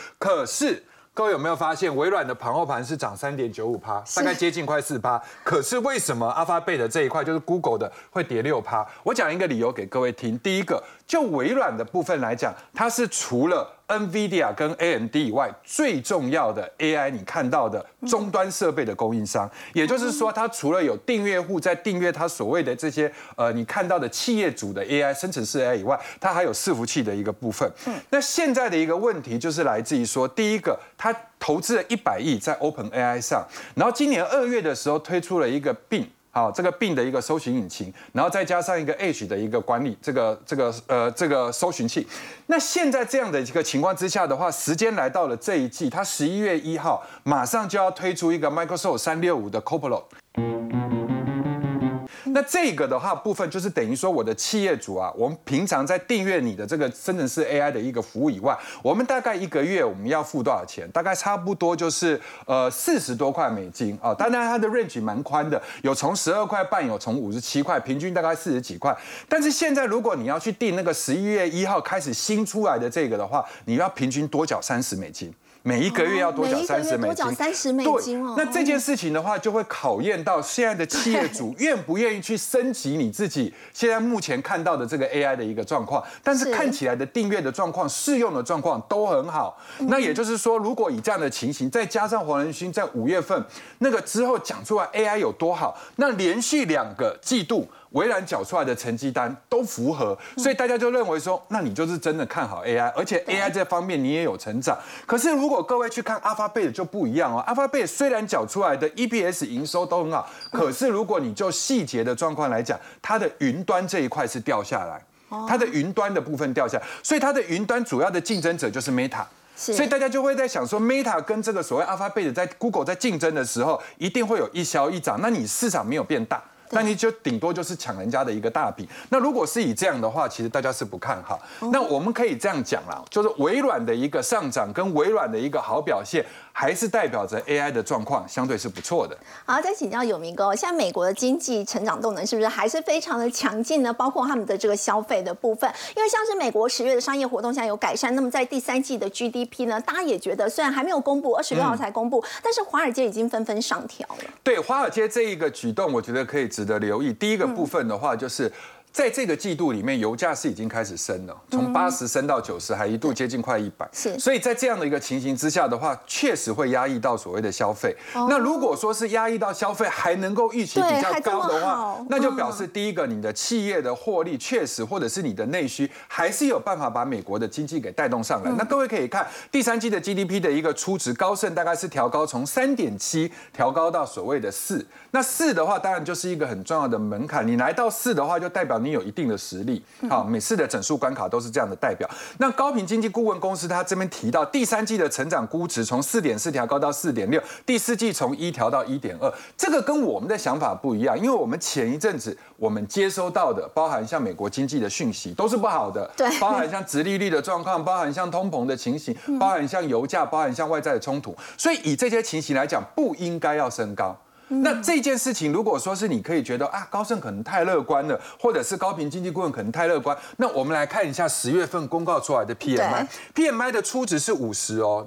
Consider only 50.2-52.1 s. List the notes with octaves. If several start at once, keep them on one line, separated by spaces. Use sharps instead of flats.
A#2 A#3
B2 B3
A#2 A#3
C3 C4
C#3 C#4
D3 D4
C#3 C#4
C3 C4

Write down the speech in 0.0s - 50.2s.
可是各位有没有发现，微软的盘后盘是涨三点九五趴，大概接近快四趴。可是为什么阿发贝的这一块就是 Google 的会跌六趴？我讲一个理由给各位听，第一个。就微软的部分来讲，它是除了 NVIDIA 跟 AMD 以外最重要的 AI 你看到的终端设备的供应商。也就是说，它除了有订阅户在订阅它所谓的这些呃你看到的企业主的 AI 生成式 AI 以外，它还有伺服器的一个部分。那现在的一个问题就是来自于说，第一个，它投资了一百亿在 Open AI 上，然后今年二月的时候推出了一个病。好，这个病的一个搜寻引擎，然后再加上一个 H 的一个管理，这个这个呃这个搜寻器。那现在这样的一个情况之下的话，时间来到了这一季，它十一月一号马上就要推出一个 Microsoft 三六五的 Copilot。